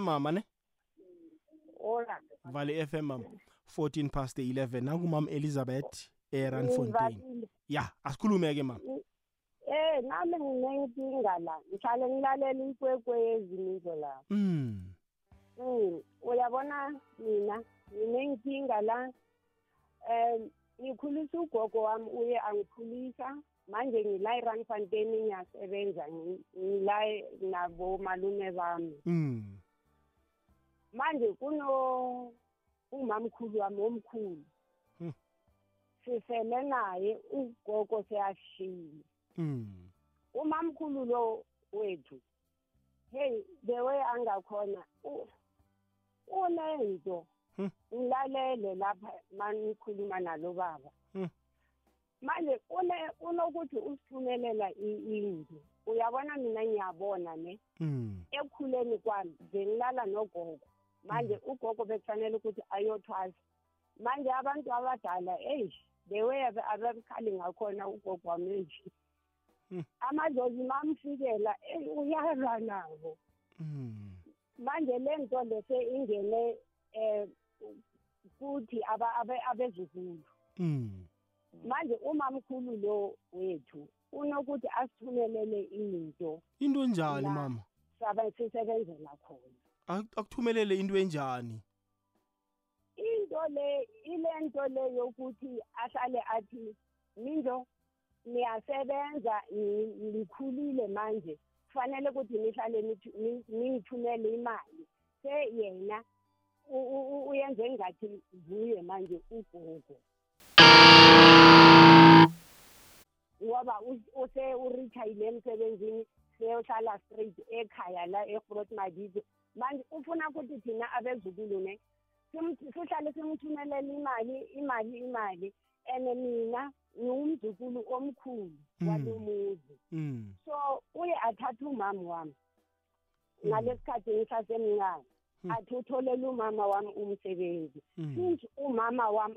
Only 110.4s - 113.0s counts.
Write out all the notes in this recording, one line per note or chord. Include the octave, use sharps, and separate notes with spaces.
E3 A#4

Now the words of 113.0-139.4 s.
Ngoba us- use uritayile emsebenzini seyohlala straight ekhaya la egrot madizo manje ufuna ukuthi thina abezukulu ne sihlale simthumelela imali imali imali. And mina ngiwumzukulu omkhulu Mm. walo muzi. Mm. so uye athatha umama wami ngalesikhathi ngisasemncane athi utholele umama wami umsebenzi. Mm. since umama wami